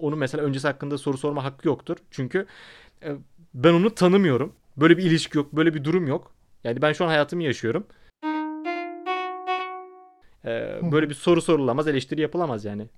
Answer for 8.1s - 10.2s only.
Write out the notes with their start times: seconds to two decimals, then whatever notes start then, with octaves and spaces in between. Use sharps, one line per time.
8.23 D#4
8.65 F4
9.07 F#4
9.47 F#4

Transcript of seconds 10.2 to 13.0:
E, böyle bir soru sorulamaz, eleştiri yapılamaz yani.